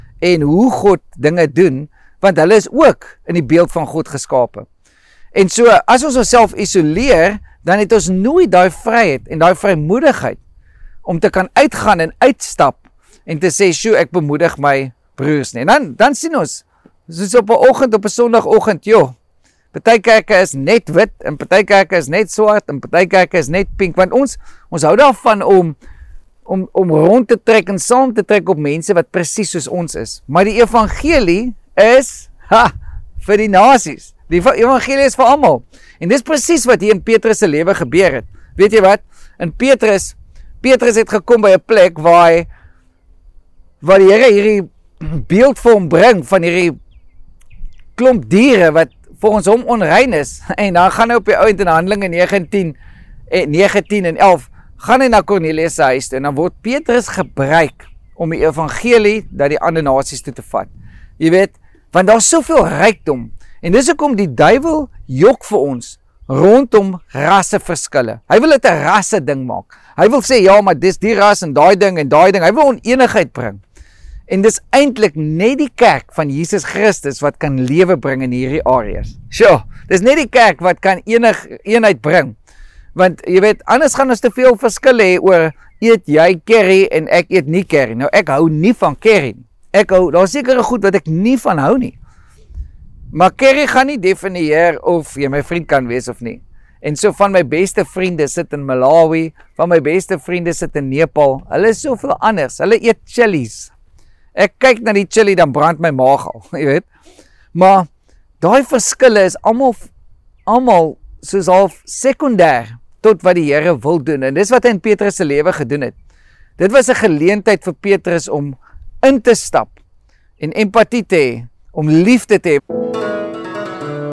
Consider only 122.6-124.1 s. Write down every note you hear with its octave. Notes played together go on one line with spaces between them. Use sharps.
A2 E3 B3 E4
A3
G#3
A3
F#3
G#3
F#3
D3